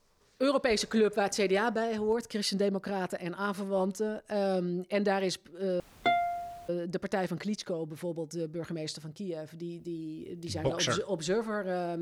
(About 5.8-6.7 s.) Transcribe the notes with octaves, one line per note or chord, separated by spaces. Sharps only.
F5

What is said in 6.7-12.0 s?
de partij van Klitschko, bijvoorbeeld de burgemeester van Kiev, die, die, die zijn obs observer-member.